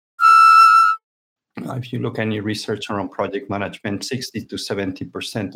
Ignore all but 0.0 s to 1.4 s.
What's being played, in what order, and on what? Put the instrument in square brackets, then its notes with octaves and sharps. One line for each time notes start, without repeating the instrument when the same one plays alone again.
[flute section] E6 F6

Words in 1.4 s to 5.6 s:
if you look any research around project management 60 to 70 percent